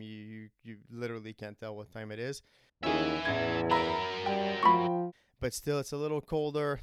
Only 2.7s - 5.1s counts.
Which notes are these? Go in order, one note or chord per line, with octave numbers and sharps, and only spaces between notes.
D#2 C#4 E4 G#4 E5 G#5
A1 E2 G#6
F#3 A#4 E5 A#5 B5
G3 G5
F3 B5 C#6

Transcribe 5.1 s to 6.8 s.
But still, it's a little colder.